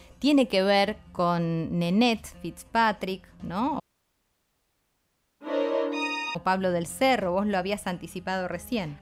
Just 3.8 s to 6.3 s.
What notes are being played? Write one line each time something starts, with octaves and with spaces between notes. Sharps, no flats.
D4 E4 A#4 C5 C#5 D#5
A#5 D#6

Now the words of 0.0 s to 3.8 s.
Tiene que ver con Nenette Fitzpatrick, ¿no?